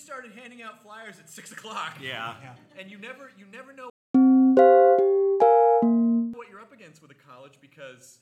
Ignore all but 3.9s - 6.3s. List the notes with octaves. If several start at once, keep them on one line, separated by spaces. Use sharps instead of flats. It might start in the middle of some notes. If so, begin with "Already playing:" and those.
C4
G4 C5 F5
G4
A#4 F5 G#5
A#3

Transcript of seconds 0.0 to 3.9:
started handing out flyers at 6 o'clock. Yeah. Yeah. And you never, you never know